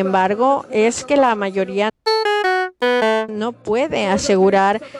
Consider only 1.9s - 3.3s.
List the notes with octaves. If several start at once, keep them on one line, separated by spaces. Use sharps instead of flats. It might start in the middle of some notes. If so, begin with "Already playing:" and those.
A4
G#4
F#4
B3
A3